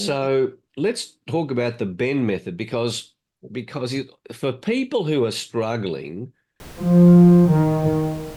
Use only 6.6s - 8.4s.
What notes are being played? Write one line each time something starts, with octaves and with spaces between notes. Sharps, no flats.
F3
D#3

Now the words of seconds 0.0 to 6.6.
So let's talk about the Benn method because because it, for people who are struggling,